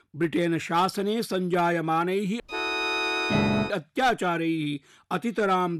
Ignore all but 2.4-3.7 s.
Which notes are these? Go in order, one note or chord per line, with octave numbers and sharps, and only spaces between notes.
E4 F#4 A4 D#6
F#1 A#2 G#3 D4 E5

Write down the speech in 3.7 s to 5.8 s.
अत्याचारैः अतितरां